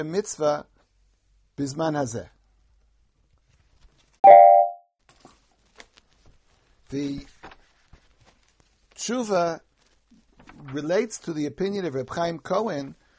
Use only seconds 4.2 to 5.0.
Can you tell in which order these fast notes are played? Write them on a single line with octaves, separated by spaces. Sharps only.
G5 D5 F5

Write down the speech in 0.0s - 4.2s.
mitzvah Bizman Hazeh.